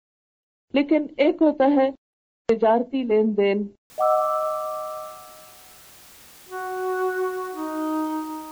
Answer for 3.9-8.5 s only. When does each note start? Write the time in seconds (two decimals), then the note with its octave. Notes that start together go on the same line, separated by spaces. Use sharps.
3.98 D#5 F#5 D6 E6
6.49 F#4
7.53 D#4